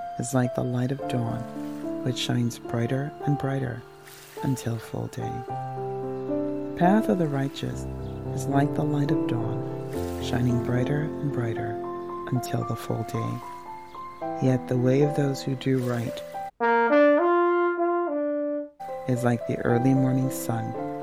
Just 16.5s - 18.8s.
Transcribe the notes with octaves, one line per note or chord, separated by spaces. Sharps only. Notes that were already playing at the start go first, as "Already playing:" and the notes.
A#3
D4
F4
F4
D4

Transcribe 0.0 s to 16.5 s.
is like the light of dawn, which shines brighter and brighter until full day. Path of the righteous is like the light of dawn, shining brighter and brighter until the full day. Yet the way of those who do right